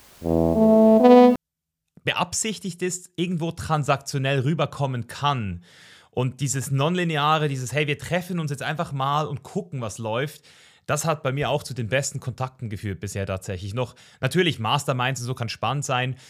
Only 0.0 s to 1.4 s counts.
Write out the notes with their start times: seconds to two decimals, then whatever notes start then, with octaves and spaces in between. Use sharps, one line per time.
0.23 E2
0.56 A3
1.00 B3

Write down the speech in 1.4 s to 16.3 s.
beabsichtigt ist, irgendwo transaktionell rüberkommen kann. Und dieses Nonlineare, dieses, hey, wir treffen uns jetzt einfach mal und gucken, was läuft, das hat bei mir auch zu den besten Kontakten geführt bisher tatsächlich. Noch natürlich Masterminds und so kann spannend sein.